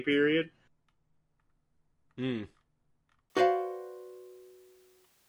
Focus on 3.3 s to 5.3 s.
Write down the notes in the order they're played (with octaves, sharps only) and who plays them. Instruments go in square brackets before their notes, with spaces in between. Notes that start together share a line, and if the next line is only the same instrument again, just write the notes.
[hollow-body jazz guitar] F#4 B4 C5 D5 F5 F#5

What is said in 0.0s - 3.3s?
period. Hmm.